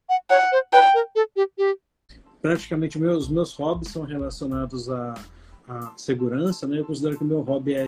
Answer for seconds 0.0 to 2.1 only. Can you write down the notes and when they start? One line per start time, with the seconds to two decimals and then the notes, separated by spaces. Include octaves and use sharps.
0.09 F#5
0.30 C#5 F#5
0.52 C5
0.73 B4 G5
0.94 A#4
1.15 A4
1.36 G4
1.58 G4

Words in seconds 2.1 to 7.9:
praticamente meus meus hobbies são relacionados à, à segurança, né? Eu considero que o meu hobby é